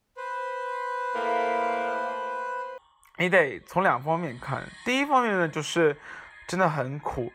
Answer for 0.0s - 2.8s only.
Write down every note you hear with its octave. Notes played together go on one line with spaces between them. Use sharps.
B4 C5
A2 A#3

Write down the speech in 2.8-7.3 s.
你得从两方面看。第一方面呢，就是。真的很苦。